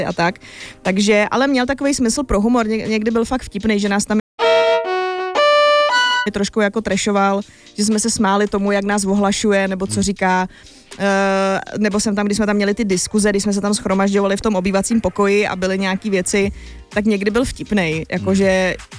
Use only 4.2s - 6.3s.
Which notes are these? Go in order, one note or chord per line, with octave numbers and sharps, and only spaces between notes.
A#4 E5
F#4
D5
B5 F#6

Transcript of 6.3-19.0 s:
i trošku jako trešoval, že jsme se smáli tomu, jak nás ohlašuje, nebo co říká. Uh, nebo jsem tam, když jsme tam měli ty diskuze, když jsme se tam schromažďovali v tom obývacím pokoji a byly nějaký věci, tak někdy byl vtipnej, jakože